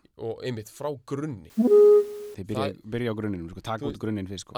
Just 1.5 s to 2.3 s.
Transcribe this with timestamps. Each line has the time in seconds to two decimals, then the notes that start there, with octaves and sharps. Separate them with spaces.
1.57 A3
1.63 B3
1.69 G#4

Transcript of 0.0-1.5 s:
Og einmitt frá grunni.